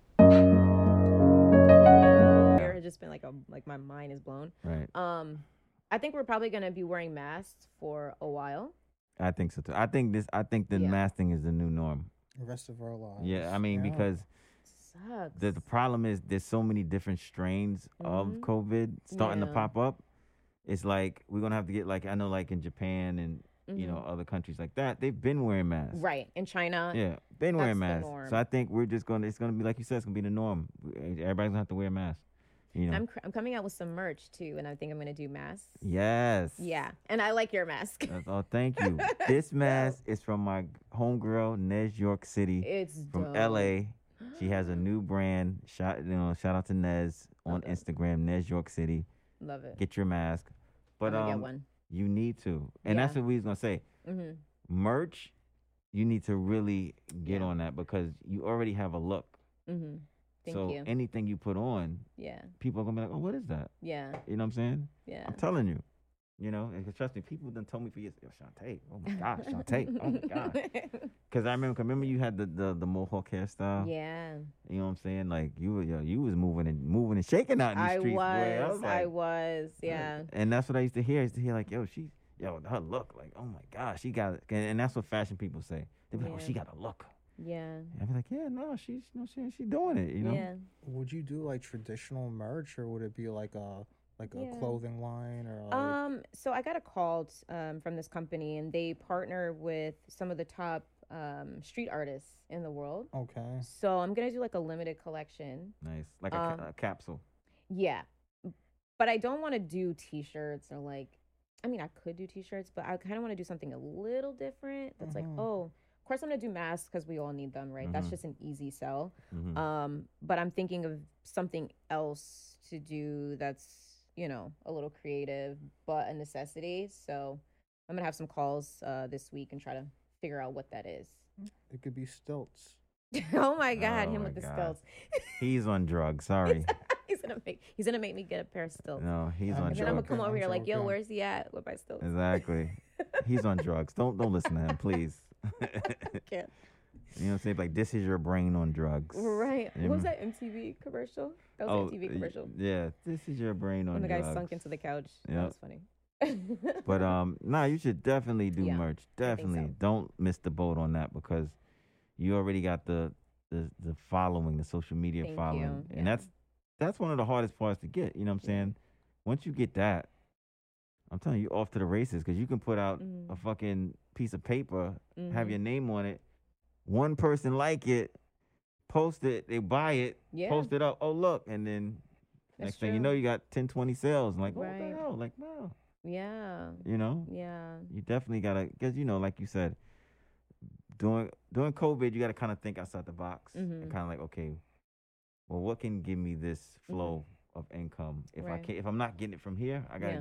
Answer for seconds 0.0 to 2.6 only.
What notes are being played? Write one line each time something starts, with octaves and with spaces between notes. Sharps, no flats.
F#2 D#5
F#1
F#1
C#3
F#1 C#5
D#5
C#3 F#5
C#5
F#1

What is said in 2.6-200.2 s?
year has just been like a like my mind is blown. Right. Um, I think we're probably gonna be wearing masks for a while. I think so too. I think this. I think the Yeah. mask thing is the new norm. The rest of our lives. Yeah. I mean, Yeah. because Sucks. the, the problem is there's so many different strains of Mhm. COVID starting to pop up. It's like we're gonna have to get like I know like in Japan and you know Mhm. other countries like that they've been wearing masks. right in China. Yeah, been wearing masks. So I think we're just gonna. It's gonna be like you said. It's gonna be the norm. Everybody's gonna have to wear a mask. You know. I'm cr- I'm coming out with some merch too, and I think I'm gonna do masks. yes. Yeah, and I like your mask. All. Thank you. this mask is from my homegirl, Nez York City. It's from dope. LA. She has a new brand. Shout you know, shout out to Nez on Okay. Instagram, Nez York City. Love it. Get your mask. But um, get one. you need to, and that's what we was gonna say. hmm Merch, you need to really get Yeah. on that because you already have a look. hmm Thank so you. anything you put on, yeah, people are gonna be like, "Oh, what is that?" yeah, You know what I'm saying? yeah. I'm telling you. You know, and 'cause trust me, people done told me for years, yo, Chantae, oh my gosh, Chantae, oh my god. Because I remember, 'cause remember you had the, the the mohawk hairstyle. yeah, You know what I'm saying? Like you were, yo, you was moving and moving and shaking out in the I streets. was, boy. I like, was, uh, yeah. And that's what I used to hear. I used to hear like, yo, she, yo, her look, like, oh my gosh, she got it. And, and that's what fashion people say. They be like, oh, she got a look. Yeah. And I be like, yeah, no, she's, no, she, she doing it. You know? Yeah. Would you do like traditional merch, or would it be like a like a Yeah. clothing line, or like Um, so I got a call um, from this company, and they partner with some of the top um, street artists in the world. okay, So I'm gonna do like a limited collection. Nice, like a, ca- Um, a capsule. Yeah, but I don't want to do T-shirts or like. I mean, I could do T-shirts, but I kind of want to do something a little different. That's like, Mhm. oh, of course I'm gonna do masks because we all need them, right? That's Mhm. just an easy sell. Mhm. Um, but I'm thinking of something else to do that's, you know, a little creative, but a necessity. So I'm gonna have some calls uh, this week and try to figure out what that is. it could be stilts. oh my god, Oh him my with the God. stilts. He's on drugs. Sorry. he's gonna make he's gonna make me get a pair of stilts. no, he's I'm on And then I'm gonna come over I'm here like, yo, where's he at with my stilts? Exactly. He's on drugs. Don't don't listen to him, please. you know what I'm saying? Like this is your brain on drugs. Right. Yeah. What was that MTV commercial? That was an MTV commercial. Yeah, this is your brain on When the guy sunk into the couch. Yeah. That was funny. But um, nah, you should definitely do Yeah, merch. Definitely, so. don't miss the boat on that because you already got the the the following, the social media Thank following, you, and yeah. that's that's one of the hardest parts to get. You know what I'm saying? Once you get that, I'm telling you, you're off to the races because you can put out Mhm. a fucking piece of paper, have Mhm. your name on it, one person like it, post it, they buy it, Yeah. post it up. Oh look, and then That's next thing you know, you got 10, 20 sales. And like, what Right. the hell? Like, wow, Yeah. you know. Yeah. You definitely gotta, because you know, like you said, during during COVID, you gotta kind of think outside the box and Mhm. kind of like, okay, well, what can give me this flow of income? If I can not if I'm not getting it from here, I gotta Yeah.